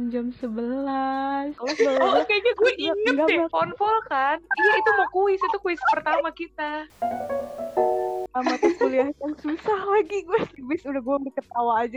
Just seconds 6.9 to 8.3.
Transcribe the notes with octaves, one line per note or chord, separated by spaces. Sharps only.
F5
F#5
D5
C#5
D5
E5
F#4 A#4 D#5 F#5 A5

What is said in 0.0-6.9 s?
jam 11. Kelas baru Oh, kayaknya gue inget deh. Konvol kan? Iya, itu mau kuis. Itu kuis pertama kita.